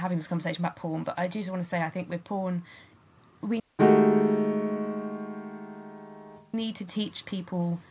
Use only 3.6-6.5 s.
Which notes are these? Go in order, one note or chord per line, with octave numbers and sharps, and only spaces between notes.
D#3 G#3 A3 F#4 G4